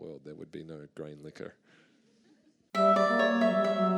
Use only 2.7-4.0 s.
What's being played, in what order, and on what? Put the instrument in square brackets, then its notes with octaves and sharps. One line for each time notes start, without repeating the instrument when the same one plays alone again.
[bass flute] G3 [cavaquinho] E5
[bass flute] G3 [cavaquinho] D5
[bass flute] A#3
[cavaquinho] C#5
[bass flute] G3 [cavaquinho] E5
[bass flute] F#3
G3
[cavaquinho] E5
[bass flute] F#3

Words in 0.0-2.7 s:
world. There would be no grain liquor.